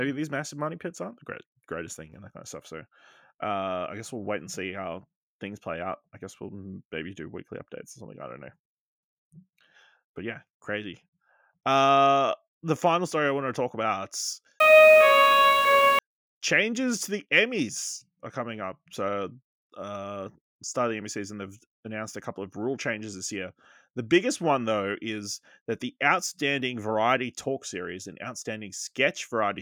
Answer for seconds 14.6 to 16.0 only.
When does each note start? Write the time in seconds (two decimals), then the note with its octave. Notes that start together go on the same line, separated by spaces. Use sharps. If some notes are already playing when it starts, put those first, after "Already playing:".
Already playing: D#5
15.02 C#5
15.66 C#5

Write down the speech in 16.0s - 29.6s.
changes to the Emmys are coming up. So, uh, start of the Emmy season, they've announced a couple of rule changes this year. The biggest one, though, is that the Outstanding Variety Talk Series and Outstanding Sketch Variety